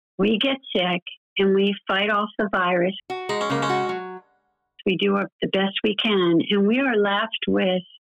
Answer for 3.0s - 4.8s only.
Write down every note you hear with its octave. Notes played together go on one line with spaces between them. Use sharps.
F#4
G#3 D#4
C#4
C#3 A#3
G#3 C#4
F#4
F#3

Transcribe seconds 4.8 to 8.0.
We do our, the best we can, and we are left with